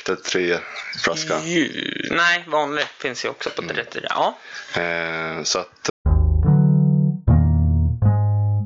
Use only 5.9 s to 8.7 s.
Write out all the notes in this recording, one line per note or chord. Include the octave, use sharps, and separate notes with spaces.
G#1 D#2
D3 E3 F#3
E2 A#2 D#3 A#3
G#2 G#3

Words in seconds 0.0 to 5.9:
33 flaska. Ju. Nej, vanlig finns ju också på 30. Ja. Eh, så att...